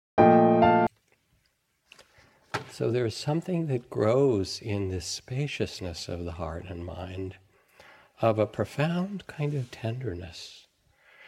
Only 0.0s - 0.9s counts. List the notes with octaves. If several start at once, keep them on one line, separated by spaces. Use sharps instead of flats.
A#2 F3 A3 D#5 G5
F5 A5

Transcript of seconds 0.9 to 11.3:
So there's something that grows in this spaciousness of the heart and mind of a profound kind of tenderness.